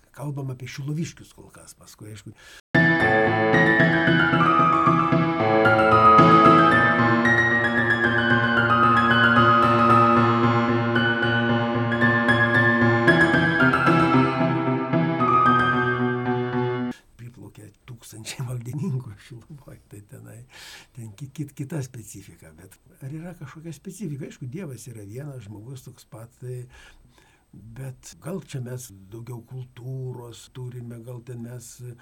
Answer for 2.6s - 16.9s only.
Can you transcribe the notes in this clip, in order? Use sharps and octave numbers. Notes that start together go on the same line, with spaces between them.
E3 A6
A2 A6
A2
E3 A#6
A6
E3 G#6
G6
E3 F#6
F6
E3 E6
D6
D#6
E3 D6
C#6
E3 D6
E6
E3
A2
A2 F6
E6
A2 D#6
D#6
E3 D#6
D#6
E3 E6
G6
A#2 A6
A#2
A#2 A#6
A#6
A#2
G#6
A#2 A6
G#6
A#2 G6
F#6
A#2 G6
F#6
A#2 F6
D#6
A#2 E6
G#6
A#2 F#6
F6
A#2 D#6
A#2 E6
D#6
A#2 E6
A#2
A#2
A#2
A#2 F#6
A#2 F#6
A#2
A#2
G#6
A#2 A6
A#2 G#6
A#2 A6
A#2
E3 G#6
G#6
E3 G6
C3 F6
E6
E3 E6
E6
C3
E3
C3
E3
B2 D#6
D6
D#6
B2 G6
G6
B2
B2
B2
B2